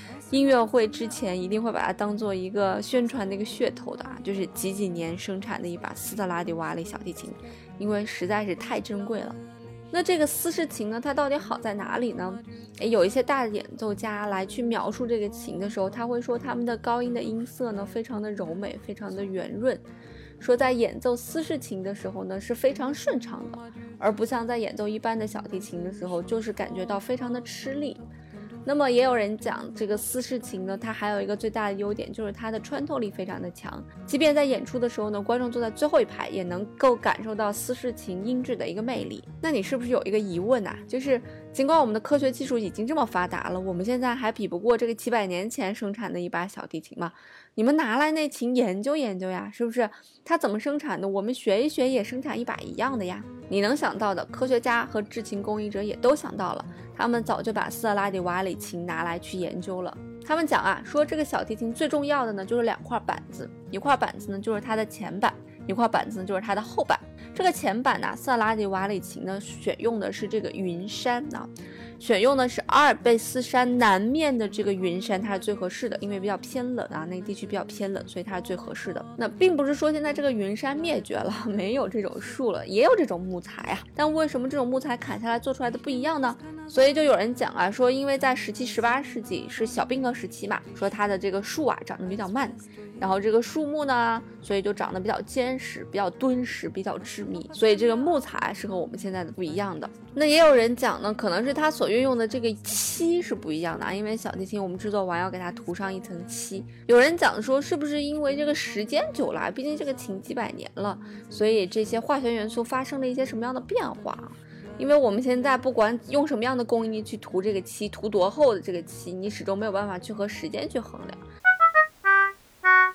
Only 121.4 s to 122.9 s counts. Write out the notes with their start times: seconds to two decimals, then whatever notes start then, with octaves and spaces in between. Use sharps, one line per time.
121.45 F#5
121.61 E5
121.75 D#5
122.06 G4
122.65 F#4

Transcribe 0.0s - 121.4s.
音乐会之前一定会把它当做一个宣传的一个噱头的啊，就是几几年生产的一把斯特拉迪瓦里小提琴，因为实在是太珍贵了。那这个斯氏琴呢，它到底好在哪里呢？诶，有一些大演奏家来去描述这个琴的时候，他会说他们的高音的音色呢非常的柔美，非常的圆润，说在演奏斯氏琴的时候呢是非常顺畅的，而不像在演奏一般的小提琴的时候，就是感觉到非常的吃力。那么也有人讲，这个斯氏琴呢，它还有一个最大的优点，就是它的穿透力非常的强。即便在演出的时候呢，观众坐在最后一排，也能够感受到斯氏琴音质的一个魅力。那你是不是有一个疑问呐？就是尽管我们的科学技术已经这么发达了，我们现在还比不过这个几百年前生产的一把小提琴吗？你们拿来那琴研究研究呀，是不是？它怎么生产的？我们学一学，也生产一把一样的呀。你能想到的，科学家和制琴工艺者也都想到了，他们早就把斯特拉迪瓦里琴拿来去研究了。他们讲啊，说这个小提琴最重要的呢，就是两块板子，一块板子呢就是它的前板，一块板子呢就是它的后板。这个前板呢，斯特拉迪瓦里琴呢选用的是这个云杉啊。选用的是阿尔卑斯山南面的这个云杉，它是最合适的，因为比较偏冷啊，那个地区比较偏冷，所以它是最合适的。那并不是说现在这个云杉灭绝了， 没有这种树了，也有这种木材啊。但为什么这种木材砍下来做出来的不一样呢？所以就有人讲啊，说因为在十七、十八世纪是小冰河时期嘛，说它的这个树啊长得比较慢，然后这个树木呢，所以就长得比较坚实、比较敦实、比较直所以这个木材是和我们现在的不一样的。那也有人讲呢，可能是它所运用的这个漆是不一样的啊，因为小提琴我们制作完要给它涂上一层漆。有人讲说，是不是因为这个时间久了，毕竟这个琴几百年了，所以这些化学元素发生了一些什么样的变化？因为我们现在不管用什么样的工艺去涂这个漆，涂多厚的这个漆，你始终没有办法去和时间去衡量，